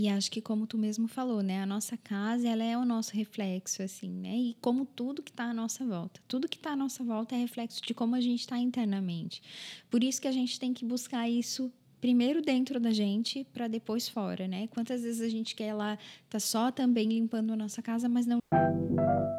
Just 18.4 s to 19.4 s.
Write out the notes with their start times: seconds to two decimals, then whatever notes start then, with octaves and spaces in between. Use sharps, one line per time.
18.52 G1 G2 E3 E5 G5
18.89 G1 G2 E3
18.98 E5
19.07 D5 F5
19.17 E5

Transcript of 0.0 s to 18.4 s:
E acho que, como tu mesmo falou, né? A nossa casa, ela é o nosso reflexo, assim, né? E como tudo que está à nossa volta. Tudo que está à nossa volta é reflexo de como a gente está internamente. Por isso que a gente tem que buscar isso primeiro dentro da gente para depois fora, né? Quantas vezes a gente quer lá tá só também limpando a nossa casa, mas não